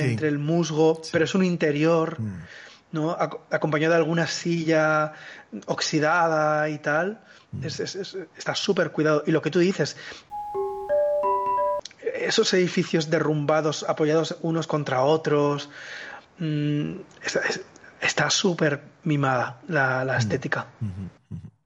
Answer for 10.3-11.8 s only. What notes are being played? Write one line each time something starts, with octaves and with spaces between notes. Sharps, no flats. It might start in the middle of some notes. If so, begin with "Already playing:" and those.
Already playing: G#5
G4
D5
G4 B5
B5
D5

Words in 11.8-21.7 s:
esos edificios derrumbados, apoyados unos contra otros, mm, está- es- está súper mimada la, la estética.